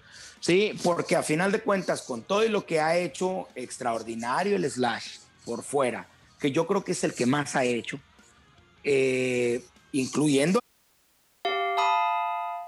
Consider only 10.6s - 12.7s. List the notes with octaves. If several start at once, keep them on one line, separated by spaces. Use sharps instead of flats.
G4 F5
F5 A5 B5 D#6